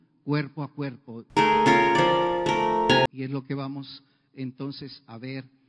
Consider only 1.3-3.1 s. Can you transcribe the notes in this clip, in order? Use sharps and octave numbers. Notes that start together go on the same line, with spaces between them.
A3 G#4 A#4
C#4 F4 A#4 C#5
F3 D5
A3 A#4
C3 G#5 A#5